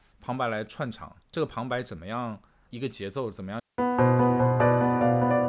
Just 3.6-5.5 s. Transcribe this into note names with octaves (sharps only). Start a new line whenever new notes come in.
B3
B2 C5
B3 B4
B2 C5
B2 B4 D5
B3
B2 D5 F5
B3
D5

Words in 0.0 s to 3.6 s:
旁白来串场，这个旁白怎么样？一个节奏怎么样？